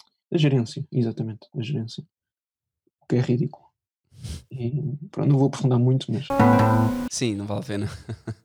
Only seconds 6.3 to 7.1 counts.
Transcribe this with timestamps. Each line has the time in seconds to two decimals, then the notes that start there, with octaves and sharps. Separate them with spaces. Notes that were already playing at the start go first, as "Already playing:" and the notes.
Already playing: C#4
6.40 A2 B3
6.53 C4
6.59 A2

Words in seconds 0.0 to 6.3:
Da gerência, exatamente, da gerência. O que é ridículo. E, pronto, não vou aprofundar muito, mas.